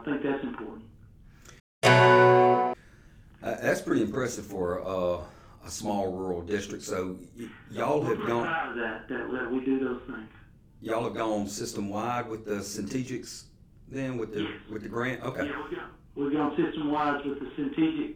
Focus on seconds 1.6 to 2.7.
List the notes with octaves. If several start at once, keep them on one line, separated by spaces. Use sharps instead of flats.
B2 F#3 A3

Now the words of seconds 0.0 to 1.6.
think that's important.